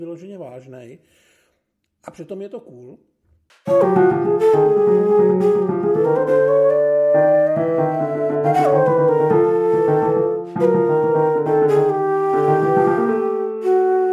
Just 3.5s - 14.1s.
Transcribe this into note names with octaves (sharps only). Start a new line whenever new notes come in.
F3 C#5
F#3 G4
F3 F#4
F3 G4
F3 G#4
A4
D#3 G#4
A3
G3
F#3
G#3
G3
F#3
F#3
G3 G#4
F#3
G4
F3
F3 G#4
E3 A4
D#3 A#4
D3 C5
D3 C5
C#5
D5
D#3
D#5
E3 E5
D#3
D3
D3
D3
D#3 F5
D3 F#5
C#5
D#3 C5
E3 B4
D#3
D3 A#4
D#3
F3 A4
E3
D#3
E3
F3
F3
F#3 B4
A#4
F3
D#3
E3
D#3
D3
D#3 A4
D3
G#4
D#3
G4
D3
D#3
E3
F3
F3
A#3
A3
F#4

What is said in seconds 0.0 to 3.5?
vyloženě vážný. A přitom je to cool,